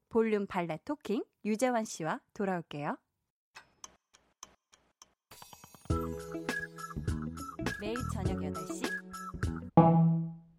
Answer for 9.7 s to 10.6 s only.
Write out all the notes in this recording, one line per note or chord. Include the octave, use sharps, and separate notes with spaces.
E3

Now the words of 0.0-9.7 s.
볼륨 valet talking 유재환 씨와 돌아올게요. 매일 저녁 8시